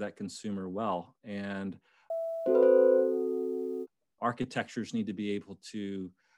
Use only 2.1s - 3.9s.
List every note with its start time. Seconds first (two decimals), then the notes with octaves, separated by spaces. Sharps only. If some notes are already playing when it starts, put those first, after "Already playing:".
Already playing: E5
2.46 C4 F#4 A4 C5
2.55 B4
2.63 C5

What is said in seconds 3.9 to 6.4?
architectures need to be able to